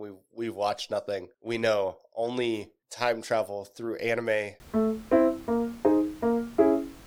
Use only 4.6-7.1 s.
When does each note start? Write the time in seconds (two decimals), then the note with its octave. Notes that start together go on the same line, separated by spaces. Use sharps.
4.74 A3
5.11 C4 E4
5.48 A#3
5.85 D#4 G#4 C5
6.22 A#3
6.58 C#4 E4 G#4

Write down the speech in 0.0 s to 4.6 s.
We we've watched nothing. We know only time travel through anime.